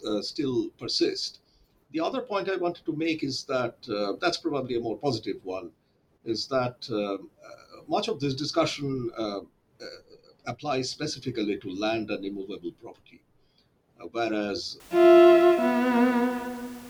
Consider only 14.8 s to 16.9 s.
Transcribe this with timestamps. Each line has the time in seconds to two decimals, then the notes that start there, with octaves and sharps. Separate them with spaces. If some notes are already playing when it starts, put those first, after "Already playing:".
14.93 F4 E5
15.61 B3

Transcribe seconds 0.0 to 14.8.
uh, still persist. The other point I wanted to make is that uh, that's probably a more positive one, is that um, uh, much of this discussion uh, uh, applies specifically to land and immovable property. Uh, whereas